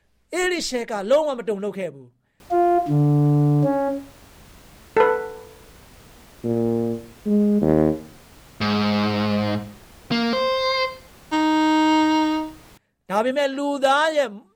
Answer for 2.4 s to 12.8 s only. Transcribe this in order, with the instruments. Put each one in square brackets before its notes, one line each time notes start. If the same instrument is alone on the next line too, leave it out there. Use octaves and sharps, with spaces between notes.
[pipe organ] F4
D3
C#4
[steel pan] A4 B4
[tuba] A#2
G#3
D#2
[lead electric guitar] G#2
A#3
C5
[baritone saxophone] D#4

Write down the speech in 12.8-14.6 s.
ဒါပေမဲ့လူသားရဲ့